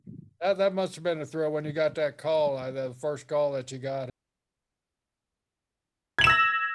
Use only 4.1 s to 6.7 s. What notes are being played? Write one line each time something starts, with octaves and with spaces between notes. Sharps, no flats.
E6 G#6 A#6 E7 F#7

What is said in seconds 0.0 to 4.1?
That, that must have been a thrill when you got that call. Uh, the first call that you got.